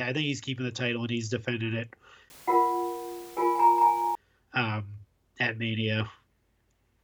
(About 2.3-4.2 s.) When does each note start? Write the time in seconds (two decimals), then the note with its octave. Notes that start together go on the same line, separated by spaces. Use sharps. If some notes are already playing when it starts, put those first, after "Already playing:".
2.47 F4 A#4 F#5
3.37 F4 A#4 G#5
3.55 G#5
3.59 A#5
3.78 A#5
3.82 G#5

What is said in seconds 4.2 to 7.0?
um, at Mania.